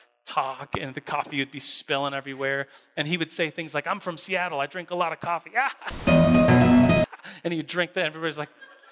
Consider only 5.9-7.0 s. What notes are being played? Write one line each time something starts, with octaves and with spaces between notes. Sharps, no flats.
E2 D#5
D#5
B2 F#3
E5
D#5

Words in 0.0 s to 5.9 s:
talk, and the coffee would be spilling everywhere. And he would say things like, I'm from Seattle, I drink a lot of coffee.